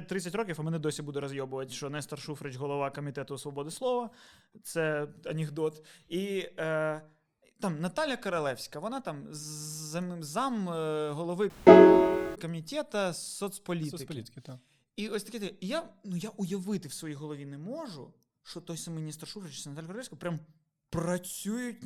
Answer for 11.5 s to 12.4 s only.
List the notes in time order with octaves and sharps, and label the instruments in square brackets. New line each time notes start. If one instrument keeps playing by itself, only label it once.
[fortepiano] F#3 E4 G#4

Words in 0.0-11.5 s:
30 років, а мене досі буде розйобувати, що Нестор Шуфрич, голова комітету свободи слова. Це анекдот. І е, там Наталя Королевська, вона там зам, зам е, голови